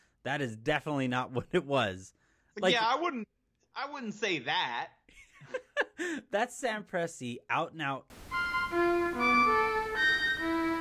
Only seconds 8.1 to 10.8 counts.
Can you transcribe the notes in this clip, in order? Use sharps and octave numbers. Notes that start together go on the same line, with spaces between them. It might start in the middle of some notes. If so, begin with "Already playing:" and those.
C6 F6
F4
B3 D6
A4
G6 A#6
E4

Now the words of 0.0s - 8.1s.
That is definitely not what it was." Like, yeah, I wouldn't. I wouldn't say that. that's Sam Presti out and out.